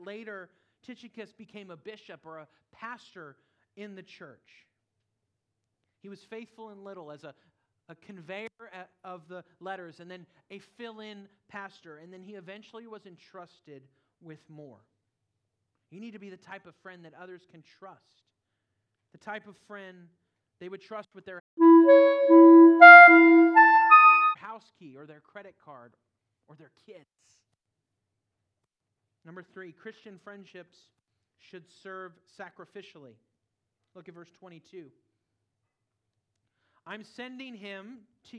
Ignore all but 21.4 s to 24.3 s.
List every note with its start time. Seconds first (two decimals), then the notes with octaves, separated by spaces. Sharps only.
21.60 E4
21.86 C#5
22.28 E4
22.81 F5
23.09 E4
23.56 A5
23.91 D#6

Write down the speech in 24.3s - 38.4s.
house key or their credit card or their kids. Number three, Christian friendships should serve sacrificially. Look at verse 22. I'm sending him to